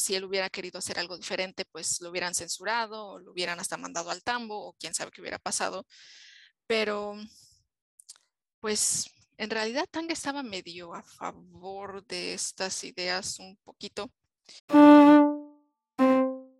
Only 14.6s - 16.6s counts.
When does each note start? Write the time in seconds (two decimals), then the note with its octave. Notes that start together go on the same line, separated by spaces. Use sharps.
14.72 D4
15.99 C4